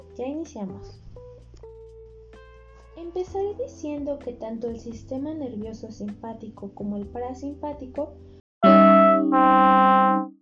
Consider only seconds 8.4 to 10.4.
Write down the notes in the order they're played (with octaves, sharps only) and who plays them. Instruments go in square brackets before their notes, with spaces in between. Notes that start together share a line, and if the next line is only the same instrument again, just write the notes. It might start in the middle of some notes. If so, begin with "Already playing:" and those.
[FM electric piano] G3 C#4 D#4 [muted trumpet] E5
[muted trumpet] C4